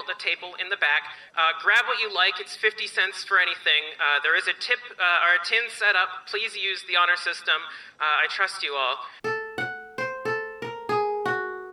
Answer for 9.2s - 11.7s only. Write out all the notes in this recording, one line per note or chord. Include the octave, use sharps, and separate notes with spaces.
A4
F#5
C5
A4
A#4
G#4
F#4